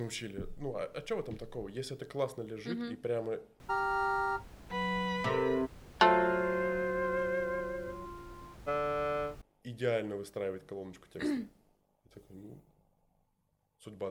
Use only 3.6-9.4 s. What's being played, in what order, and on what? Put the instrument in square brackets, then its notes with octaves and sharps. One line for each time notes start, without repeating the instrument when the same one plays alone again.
[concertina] G4 A#5 F6
[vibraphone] F#3 [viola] B4 B5
[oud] C3 [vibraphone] G4 A4 A#4
[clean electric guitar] F#3 [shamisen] A3 [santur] F4 [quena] C5
[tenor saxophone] D3